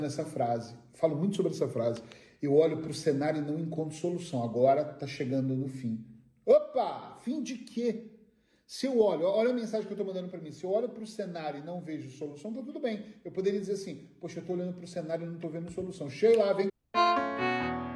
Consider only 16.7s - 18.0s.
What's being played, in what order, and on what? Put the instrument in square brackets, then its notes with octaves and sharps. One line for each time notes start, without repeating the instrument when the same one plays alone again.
[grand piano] A3 [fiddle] F4
[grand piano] C#4
[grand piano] B2 [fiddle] F#4
[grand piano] E2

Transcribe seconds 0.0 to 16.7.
essa frase. Falo muito sobre essa frase. Eu olho para o cenário e não encontro solução. Agora está chegando no fim. Opa! Fim de quê? Se eu olho, olha a mensagem que eu estou mandando para mim. Se eu olho para o cenário e não vejo solução, tá tudo bem. Eu poderia dizer assim: Poxa, eu estou olhando para o cenário e não estou vendo solução. Sheila, vem